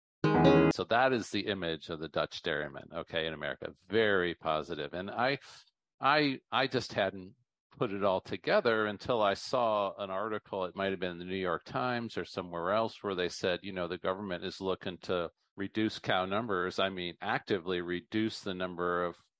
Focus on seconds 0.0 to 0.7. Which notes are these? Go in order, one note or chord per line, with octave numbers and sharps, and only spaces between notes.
D#3 G#3
E2 E3
D#3 C#4 G#4
E3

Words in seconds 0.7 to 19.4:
So that is the image of the Dutch dairyman, okay, in America. Very positive. And I, I, I just hadn't put it all together until I saw an article. It might have been in the New York Times or somewhere else where they said, you know, the government is looking to reduce cow numbers. I mean, actively reduce the number of